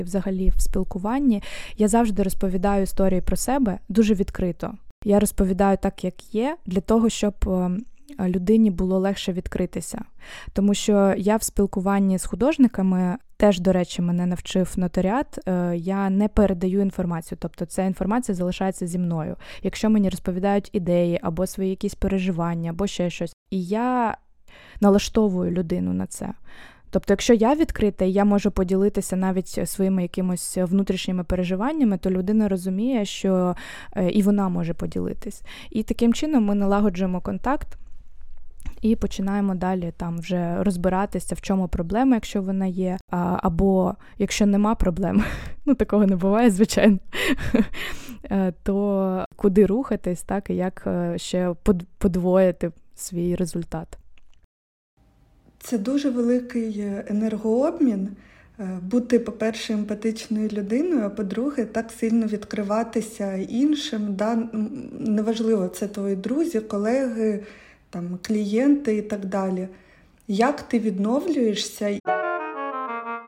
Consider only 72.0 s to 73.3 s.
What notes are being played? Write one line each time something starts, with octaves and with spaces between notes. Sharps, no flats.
F#4 A4 D#5 F#5 A5
F4
D#4
C#4
C4
A#3
A#3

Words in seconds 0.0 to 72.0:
взагалі в спілкуванні я завжди розповідаю історії про себе дуже відкрито. Я розповідаю так, як є, для того, щоб е, людині було легше відкритися. Тому що я в спілкуванні з художниками теж, до речі, мене навчив нотаріат, е, я не передаю інформацію, тобто ця інформація залишається зі мною. Якщо мені розповідають ідеї або свої якісь переживання, або ще щось, і я налаштовую людину на це. Тобто, якщо я відкрита і я можу поділитися навіть своїми якимось внутрішніми переживаннями, то людина розуміє, що е, і вона може поділитись. І таким чином ми налагоджуємо контакт і починаємо далі там вже розбиратися, в чому проблема, якщо вона є, або якщо нема проблем, ну такого не буває, звичайно, е, то куди рухатись, так і як е, ще подвоїти свій результат. Це дуже великий е, енергообмін. Бути, по-перше, емпатичною людиною, а по-друге, так сильно відкриватися іншим. Да? Неважливо, це твої друзі, колеги, там, клієнти і так далі. Як ти відновлюєшся